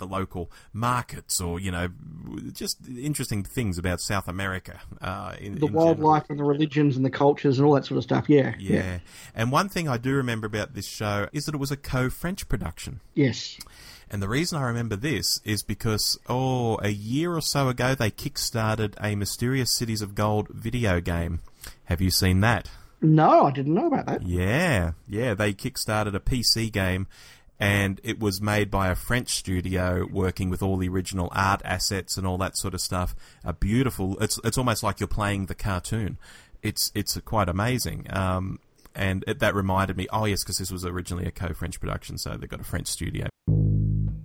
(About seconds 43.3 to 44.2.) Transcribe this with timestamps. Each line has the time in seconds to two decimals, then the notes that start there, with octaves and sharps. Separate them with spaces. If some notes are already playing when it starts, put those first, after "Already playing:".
43.48 G#1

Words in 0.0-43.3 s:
the local markets or you know, just interesting things about South America. Uh, in, The in wildlife general. and the religions and the cultures and all that sort of stuff. Yeah. Yeah. And one thing I do remember about this show is that it was a co-French production. Yes. And the reason I remember this is because, oh, a year or so ago, they kickstarted a Mysterious Cities of Gold video game. Have you seen that? No, I didn't know about that. Yeah, yeah, they kickstarted a PC game and it was made by a French studio working with all the original art assets and all that sort of stuff. A beautiful, it's, it's almost like you're playing the cartoon. It's, it's quite amazing. Um, and it, that reminded me, oh yes, because this was originally a co-French production, so they've got a French studio